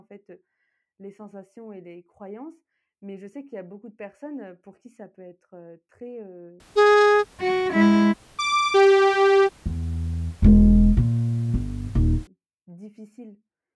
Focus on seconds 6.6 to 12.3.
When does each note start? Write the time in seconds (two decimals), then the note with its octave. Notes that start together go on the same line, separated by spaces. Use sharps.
6.76 G#4
7.40 F#4
7.72 G#3 E4
8.39 D6
8.74 G4
9.66 E2
10.42 E1 G#3
10.97 A#2
11.54 G1
11.95 D#1 D#4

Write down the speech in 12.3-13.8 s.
difficile.